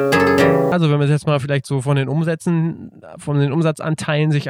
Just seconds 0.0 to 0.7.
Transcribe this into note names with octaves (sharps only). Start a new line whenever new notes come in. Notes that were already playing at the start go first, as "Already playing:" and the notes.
Already playing: C#3
F#2 G#4
A4
G#4
C#3 E3 G3